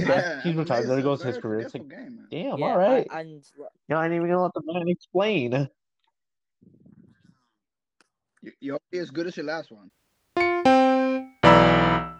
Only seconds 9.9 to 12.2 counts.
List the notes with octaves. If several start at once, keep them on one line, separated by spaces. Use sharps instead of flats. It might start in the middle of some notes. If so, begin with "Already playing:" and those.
F4 C#7
C4 G5
B1 E3 D5 A#5 B5 E6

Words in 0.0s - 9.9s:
he's, yeah, he's retired. There goes his career. It's like, game, damn, yeah, all right. And you know, I ain't even gonna let the man explain. You're as good as your last one.